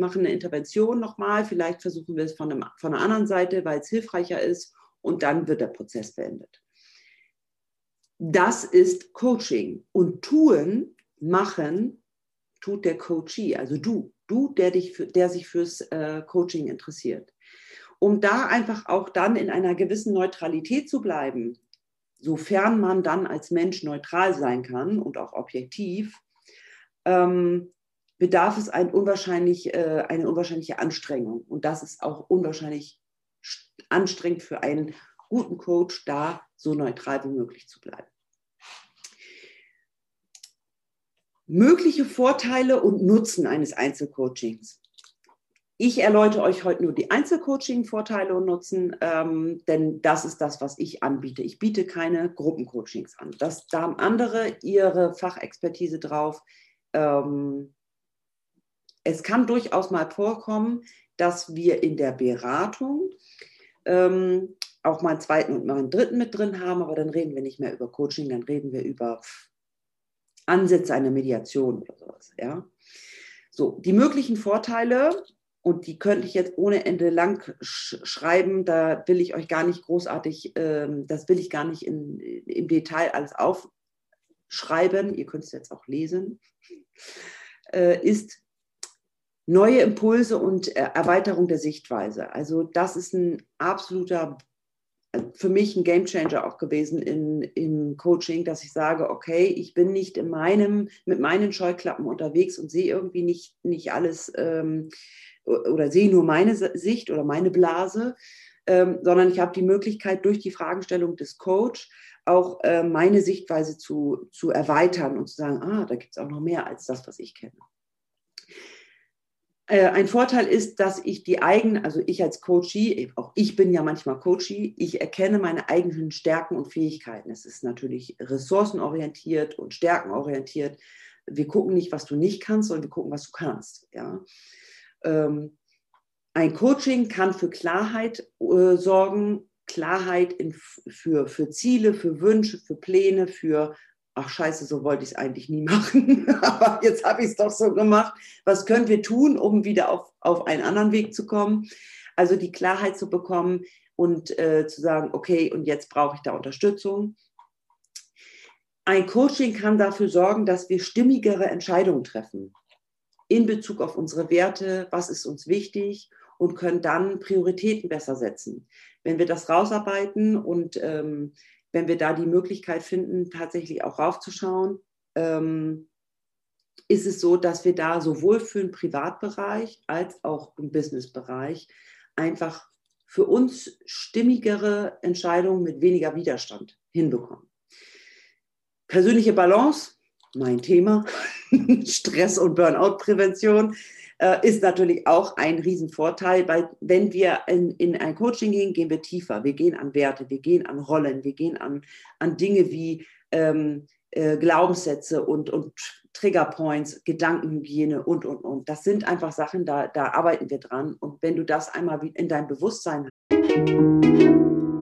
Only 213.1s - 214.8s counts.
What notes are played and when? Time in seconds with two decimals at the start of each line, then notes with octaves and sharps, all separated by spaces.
213.31 D#4 E4 G#4
213.49 F#4 A#4
213.56 D#3
213.67 F#4 A#4
213.78 D#3
214.02 B3 E4 G#4
214.20 D#4 F#4
214.26 E4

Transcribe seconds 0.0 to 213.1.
machen eine Intervention nochmal. Vielleicht versuchen wir es von, einem, von einer anderen Seite, weil es hilfreicher ist. Und dann wird der Prozess beendet. Das ist Coaching. Und tun, machen, tut der Coachee, also du, du, der, dich für, der sich fürs äh, Coaching interessiert um da einfach auch dann in einer gewissen Neutralität zu bleiben, sofern man dann als Mensch neutral sein kann und auch objektiv, ähm, bedarf es ein unwahrscheinlich, äh, eine unwahrscheinliche Anstrengung. Und das ist auch unwahrscheinlich anstrengend für einen guten Coach, da so neutral wie möglich zu bleiben. Mögliche Vorteile und Nutzen eines Einzelcoachings. Ich erläutere euch heute nur die Einzelcoaching-Vorteile und Nutzen, ähm, denn das ist das, was ich anbiete. Ich biete keine Gruppencoachings an. Das, da haben andere ihre Fachexpertise drauf. Ähm, es kann durchaus mal vorkommen, dass wir in der Beratung ähm, auch mal einen zweiten und mal einen dritten mit drin haben, aber dann reden wir nicht mehr über Coaching, dann reden wir über Ansätze einer Mediation oder sowas. Ja? So, die möglichen Vorteile und die könnte ich jetzt ohne Ende lang sch schreiben. Da will ich euch gar nicht großartig, ähm, das will ich gar nicht in, im Detail alles aufschreiben. Ihr könnt es jetzt auch lesen. Äh, ist neue Impulse und äh, Erweiterung der Sichtweise. Also das ist ein absoluter, für mich ein Gamechanger auch gewesen in, im Coaching, dass ich sage, okay, ich bin nicht in meinem, mit meinen Scheuklappen unterwegs und sehe irgendwie nicht, nicht alles. Ähm, oder sehe nur meine Sicht oder meine Blase, ähm, sondern ich habe die Möglichkeit, durch die Fragestellung des Coach auch äh, meine Sichtweise zu, zu erweitern und zu sagen, ah, da gibt es auch noch mehr als das, was ich kenne. Äh, ein Vorteil ist, dass ich die eigenen, also ich als Coachie, auch ich bin ja manchmal Coachie, ich erkenne meine eigenen Stärken und Fähigkeiten. Es ist natürlich ressourcenorientiert und stärkenorientiert. Wir gucken nicht, was du nicht kannst, sondern wir gucken, was du kannst. Ja. Ähm, ein Coaching kann für Klarheit äh, sorgen, Klarheit in, für, für Ziele, für Wünsche, für Pläne, für ach scheiße, so wollte ich es eigentlich nie machen, aber jetzt habe ich es doch so gemacht. Was können wir tun, um wieder auf, auf einen anderen Weg zu kommen? Also die Klarheit zu bekommen und äh, zu sagen, okay, und jetzt brauche ich da Unterstützung. Ein Coaching kann dafür sorgen, dass wir stimmigere Entscheidungen treffen in Bezug auf unsere Werte, was ist uns wichtig und können dann Prioritäten besser setzen. Wenn wir das rausarbeiten und ähm, wenn wir da die Möglichkeit finden, tatsächlich auch raufzuschauen, ähm, ist es so, dass wir da sowohl für den Privatbereich als auch im Businessbereich einfach für uns stimmigere Entscheidungen mit weniger Widerstand hinbekommen. Persönliche Balance, mein Thema, Stress- und Burnout-Prävention äh, ist natürlich auch ein Riesenvorteil, weil wenn wir in, in ein Coaching gehen, gehen wir tiefer. Wir gehen an Werte, wir gehen an Rollen, wir gehen an, an Dinge wie ähm, äh, Glaubenssätze und, und Triggerpoints, Gedankenhygiene und, und, und. Das sind einfach Sachen, da, da arbeiten wir dran. Und wenn du das einmal in deinem Bewusstsein